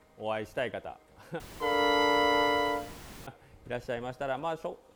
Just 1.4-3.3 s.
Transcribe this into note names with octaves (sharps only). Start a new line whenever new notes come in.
D4 A4 A#4 F5 B5